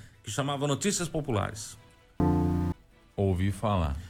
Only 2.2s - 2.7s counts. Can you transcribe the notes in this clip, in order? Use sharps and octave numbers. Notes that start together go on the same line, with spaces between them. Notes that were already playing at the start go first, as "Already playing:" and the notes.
Already playing: F2 D3 F3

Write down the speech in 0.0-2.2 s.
que chamava Notícias Populares.